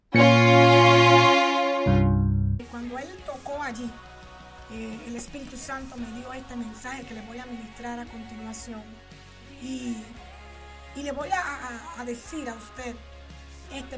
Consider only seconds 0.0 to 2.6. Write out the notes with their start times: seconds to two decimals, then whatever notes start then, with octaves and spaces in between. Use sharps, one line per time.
0.14 A#2 C#4 F4 C#7
1.86 C2 G2